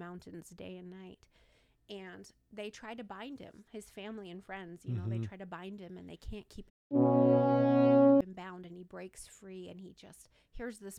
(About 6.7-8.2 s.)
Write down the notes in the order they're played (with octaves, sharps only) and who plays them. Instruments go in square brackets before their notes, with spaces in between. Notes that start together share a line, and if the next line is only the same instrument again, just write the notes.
[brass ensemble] B2 C#4
B2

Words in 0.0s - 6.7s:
mountains day and night. And they try to bind him, his family and friends, you know, they mm-hmm. try to bind him and they can't keep